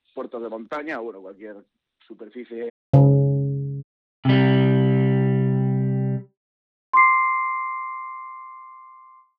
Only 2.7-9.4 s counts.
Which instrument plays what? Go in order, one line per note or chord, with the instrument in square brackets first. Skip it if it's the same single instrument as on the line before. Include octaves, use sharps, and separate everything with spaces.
[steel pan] C#3
[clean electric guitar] C3 G3
[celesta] C6 D6 C7